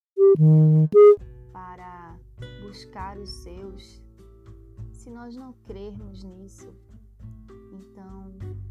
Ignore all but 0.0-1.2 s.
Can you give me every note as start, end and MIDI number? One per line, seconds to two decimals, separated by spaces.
0.18 0.37 67
0.37 0.85 51
0.94 1.09 68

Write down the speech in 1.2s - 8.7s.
para buscar os seus. Se nós não crermos nisso, então